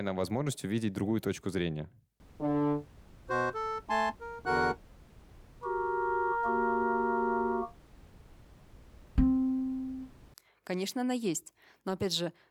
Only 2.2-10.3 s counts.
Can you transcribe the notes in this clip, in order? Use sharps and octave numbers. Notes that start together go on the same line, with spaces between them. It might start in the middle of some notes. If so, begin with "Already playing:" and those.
D3
B2 F#4 C5
A4
A3 G#5 A5 C6
A#4
E2 D3 F#4 A#4 F#5 F#6
F#4 G4 A#4
A#3 F#4 G4
C4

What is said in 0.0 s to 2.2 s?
нам возможность увидеть другую точку зрения.